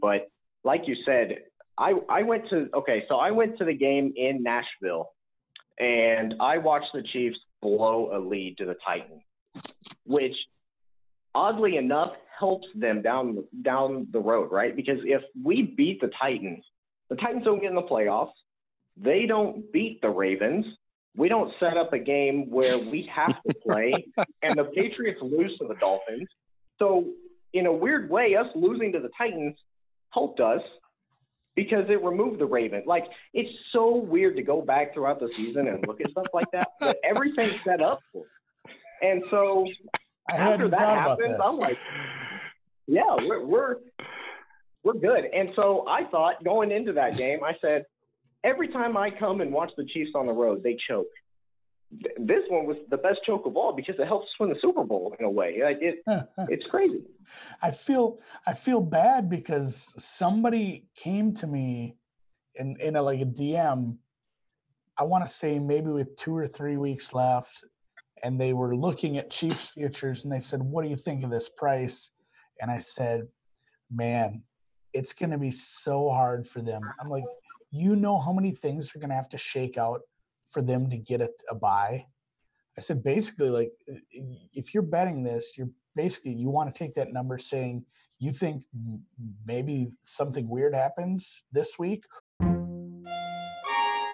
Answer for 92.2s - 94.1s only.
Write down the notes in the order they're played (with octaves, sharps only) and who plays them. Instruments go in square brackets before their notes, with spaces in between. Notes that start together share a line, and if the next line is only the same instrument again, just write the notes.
[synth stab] F2 F3
[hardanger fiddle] F5
[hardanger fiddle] G#4 A#5 [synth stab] C#6 D6 D7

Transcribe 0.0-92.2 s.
But like you said, I, I went to, okay, so I went to the game in Nashville, and I watched the Chiefs blow a lead to the Titans, which oddly enough helps them down down the road, right? Because if we beat the Titans, the Titans don't get in the playoffs. They don't beat the Ravens. We don't set up a game where we have to play, and the Patriots lose to the Dolphins. So, in a weird way, us losing to the Titans helped us because it removed the Raven. Like, it's so weird to go back throughout the season and look at stuff like that, but everything's set up for. It. And so, I after that happens, I'm like, yeah, we're, we're we're good. And so I thought going into that game, I said, every time I come and watch the Chiefs on the road, they choke. This one was the best choke of all because it helps win the Super Bowl in a way. It, it's crazy. I feel I feel bad because somebody came to me in in a, like a DM. I want to say maybe with two or three weeks left, and they were looking at Chiefs futures, and they said, "What do you think of this price?" And I said, "Man, it's going to be so hard for them." I'm like, you know how many things are going to have to shake out for them to get a, a bye. I said basically, like if you're betting this, you're basically you want to take that number saying you think maybe something weird happens this week,